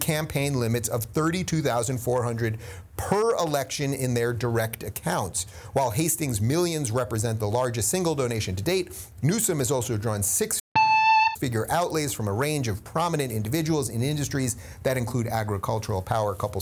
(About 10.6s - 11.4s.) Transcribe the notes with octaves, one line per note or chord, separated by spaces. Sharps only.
A5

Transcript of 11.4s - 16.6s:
figure outlays from a range of prominent individuals in industries that include agricultural power couple